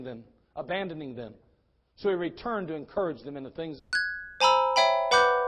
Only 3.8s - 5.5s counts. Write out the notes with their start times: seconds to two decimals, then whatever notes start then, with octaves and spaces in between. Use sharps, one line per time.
3.93 F#6 G#6
4.40 C5 G#5 A#5 B5 E6
4.76 C#5 E5 G5 B5
5.11 B4 F#5 B5 D6 F#6 G6